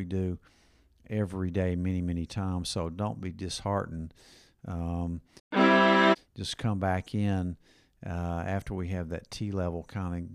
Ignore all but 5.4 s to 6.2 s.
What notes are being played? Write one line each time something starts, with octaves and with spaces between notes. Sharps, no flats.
G3 C4 E4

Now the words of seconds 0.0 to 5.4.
do every day, many, many times. So don't be disheartened um,